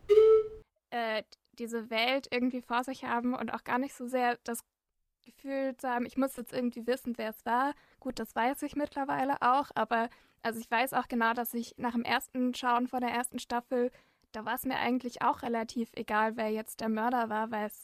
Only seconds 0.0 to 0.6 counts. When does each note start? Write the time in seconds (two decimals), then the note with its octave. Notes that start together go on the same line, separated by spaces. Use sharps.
0.09 G#4
0.15 A4